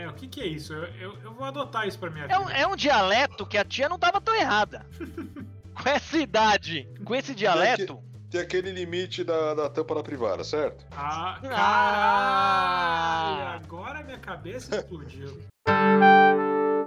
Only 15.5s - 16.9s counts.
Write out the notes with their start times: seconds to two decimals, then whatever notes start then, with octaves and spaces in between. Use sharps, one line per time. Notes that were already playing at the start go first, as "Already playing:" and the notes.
15.67 D3 G3 A4
16.01 G5
16.39 A4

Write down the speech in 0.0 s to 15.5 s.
É, o que, que é isso? Eu, eu, eu vou adotar isso pra minha é vida. Um, é um dialeto que a tia não tava tão errada. com essa idade, com esse dialeto tem aquele limite da, da tampa da privada, certo? Ah, caralho! Ah. Agora minha cabeça explodiu.